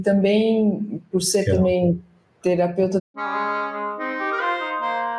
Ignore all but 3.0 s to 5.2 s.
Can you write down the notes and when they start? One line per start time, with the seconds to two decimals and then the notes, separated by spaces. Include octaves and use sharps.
3.17 G#3 C#4
3.26 G3
3.33 G#3
3.45 G#3
3.72 G#3
3.99 C4 D#4
4.20 G4
4.32 A#4
4.40 F4 C5
4.61 D#4
4.81 A#3 C5